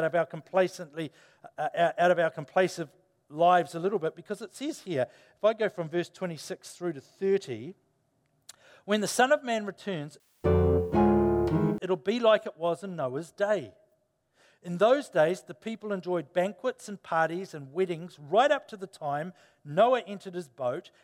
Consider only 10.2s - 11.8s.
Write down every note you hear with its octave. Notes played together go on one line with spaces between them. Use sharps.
F2 D3 G3 C4 F#4 D5
D2 A2 G#3 F4 F#5 G#5
D#3 E3 G#3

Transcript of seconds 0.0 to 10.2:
of our complacently, uh, out of our complacent lives a little bit, because it says here, if I go from verse 26 through to 30, when the Son of Man returns,